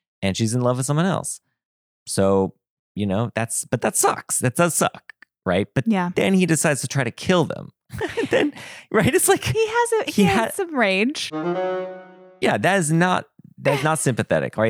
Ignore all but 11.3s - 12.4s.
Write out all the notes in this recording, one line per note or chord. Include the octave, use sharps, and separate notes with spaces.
D#3
F3
F#3